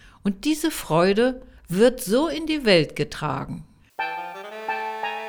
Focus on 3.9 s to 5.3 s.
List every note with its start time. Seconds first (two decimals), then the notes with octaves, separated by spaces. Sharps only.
3.99 E3 G5 A5
4.16 F3
4.34 G3
4.43 G#3
4.51 A3
4.68 G5 A5
5.03 G#5 A#5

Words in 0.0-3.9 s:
und diese Freude wird so in die Welt getragen.